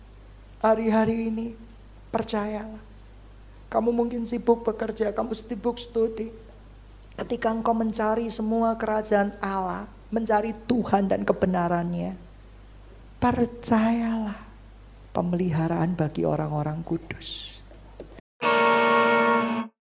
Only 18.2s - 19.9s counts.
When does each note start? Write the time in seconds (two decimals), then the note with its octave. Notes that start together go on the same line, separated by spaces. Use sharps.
18.43 A3 A#3 A#4 C#5 D5 C#6